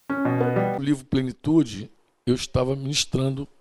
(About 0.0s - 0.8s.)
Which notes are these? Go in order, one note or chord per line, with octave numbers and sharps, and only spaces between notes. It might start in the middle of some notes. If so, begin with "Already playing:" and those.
C#4
B2
B3
G3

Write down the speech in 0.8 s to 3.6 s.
o livro Plenitude, eu estava ministrando